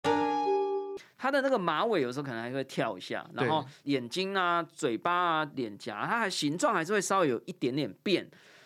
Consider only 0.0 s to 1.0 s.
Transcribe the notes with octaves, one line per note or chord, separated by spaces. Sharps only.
D4 A#4 G#5
G4